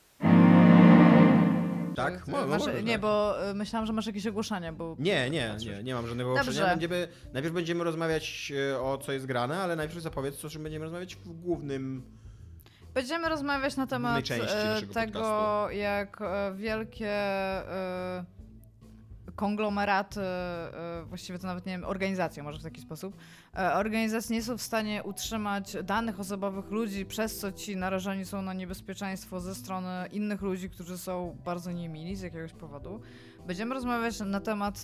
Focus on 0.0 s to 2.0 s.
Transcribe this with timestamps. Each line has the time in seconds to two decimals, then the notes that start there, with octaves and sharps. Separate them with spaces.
0.22 G#2 D#3 F3 A#3 C4 D4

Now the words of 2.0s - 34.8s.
Tak, czy mo- masz, możesz, Nie, tak. bo y, myślałam, że masz jakieś ogłoszenia, bo... Nie, nie, nie, nie mam żadnego Dobrze. ogłoszenia. Będziemy, najpierw będziemy rozmawiać e, o co jest grane, ale najpierw zapowiedz, o czym będziemy rozmawiać w głównym. Będziemy rozmawiać na temat tego, podcastu. jak wielkie konglomeraty, e, właściwie to nawet nie wiem, organizacje może w taki sposób, e, organizacje nie są w stanie utrzymać danych osobowych ludzi, przez co ci narażeni są na niebezpieczeństwo ze strony innych ludzi, którzy są bardzo niemili z jakiegoś powodu. Będziemy rozmawiać na temat